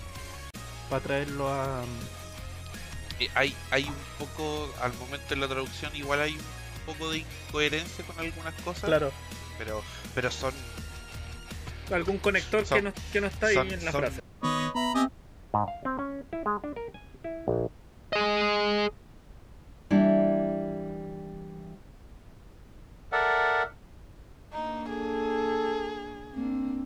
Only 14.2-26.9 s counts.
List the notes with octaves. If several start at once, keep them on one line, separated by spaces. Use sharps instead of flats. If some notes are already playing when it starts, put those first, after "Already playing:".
D#3 B3 B4 C#5 D#5
B3 E5 A#5 B5
C4 G4 D#5 G#5
G#2
F5
C4
C#4
E4
G#3
D4
A#4
G#5
E4
A#1
G#4 D#5
E3 G3 A#3 D4 E4
A4 A#4 D5 E5 F#5
A#3 D4 D#4
G#4 A4
A#3 C4 D4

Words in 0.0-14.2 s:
Para traerlo a. Eh, hay, hay un poco, al momento de la traducción, igual hay un poco de incoherencia con algunas cosas, Claro. pero pero son, Algún conector Son- que, no, que no está ahí son, en la son frase.